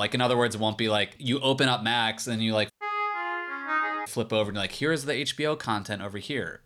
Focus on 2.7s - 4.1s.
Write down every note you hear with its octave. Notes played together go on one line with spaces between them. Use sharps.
G#4
F4
C#4
D#4
G#4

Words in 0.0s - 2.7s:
Like, in other words, it won't be like you open up Max and you like